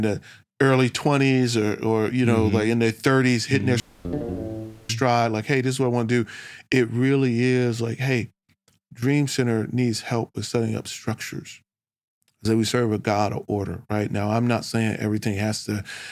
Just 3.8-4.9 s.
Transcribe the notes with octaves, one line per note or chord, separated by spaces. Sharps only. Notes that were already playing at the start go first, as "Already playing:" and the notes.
F2
D3
A#2
F#2
A2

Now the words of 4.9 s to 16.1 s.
stride, like, hey, this is what I want to do. It really is like, hey, Dream Center needs help with setting up structures. That we serve a God of order, right? Now, I'm not saying everything has to